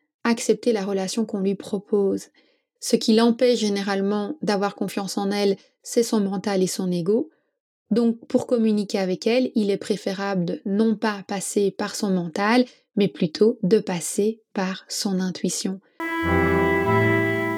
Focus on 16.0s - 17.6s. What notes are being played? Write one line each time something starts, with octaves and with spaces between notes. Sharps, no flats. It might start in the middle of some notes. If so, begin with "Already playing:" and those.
Already playing: E4
F2 E3 G3
A2 G3 E4